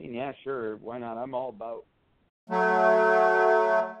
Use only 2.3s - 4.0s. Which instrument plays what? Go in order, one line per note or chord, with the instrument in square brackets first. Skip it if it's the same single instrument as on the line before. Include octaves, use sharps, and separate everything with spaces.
[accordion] F#3 A3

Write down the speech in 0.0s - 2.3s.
mean, yeah, sure. Why not? I'm all about